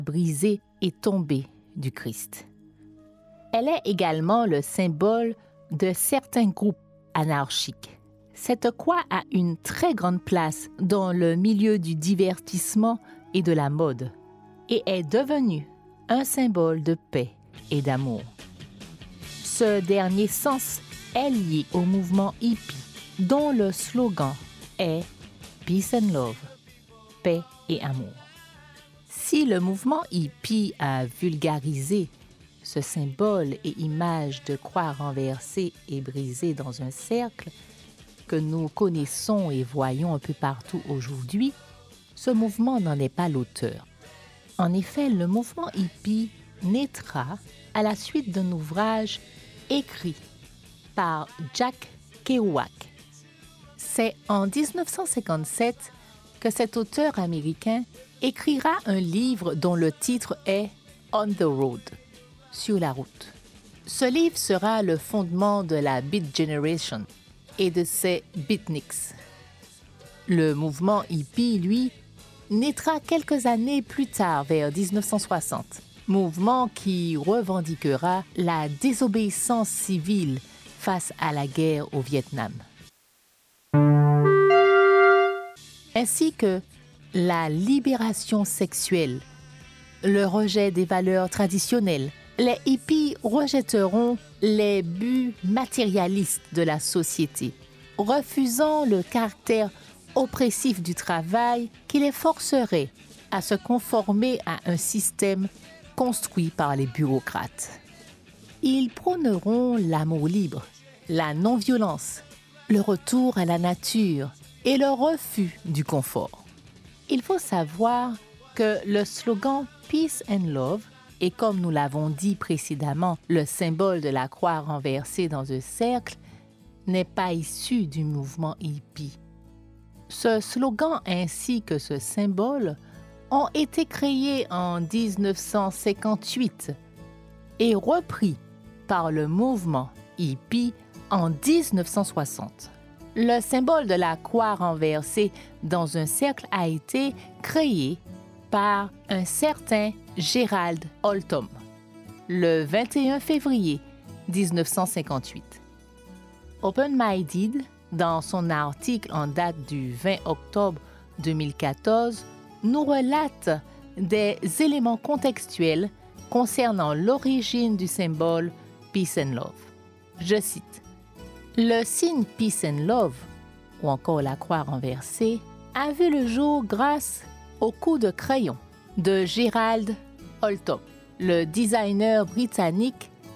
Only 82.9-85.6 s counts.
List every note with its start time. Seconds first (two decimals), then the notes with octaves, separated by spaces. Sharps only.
83.74 D3
84.25 G4
84.50 F5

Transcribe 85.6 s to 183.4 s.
ainsi que la libération sexuelle, le rejet des valeurs traditionnelles. Les hippies rejetteront les buts matérialistes de la société, refusant le caractère oppressif du travail qui les forcerait à se conformer à un système construit par les bureaucrates. Ils prôneront l'amour libre, la non-violence, le retour à la nature et le refus du confort. Il faut savoir que le slogan Peace and Love est, comme nous l'avons dit précédemment, le symbole de la croix renversée dans un cercle, n'est pas issu du mouvement hippie. Ce slogan ainsi que ce symbole ont été créés en 1958 et repris par le mouvement hippie en 1960. Le symbole de la croix renversée dans un cercle a été créé par un certain Gérald Holtom le 21 février 1958. Open Minded, dans son article en date du 20 octobre 2014, nous relate des éléments contextuels concernant l'origine du symbole Peace and Love. Je cite Le signe Peace and Love, ou encore la croix renversée, a vu le jour grâce au coup de crayon de Gerald Holtop, le designer britannique,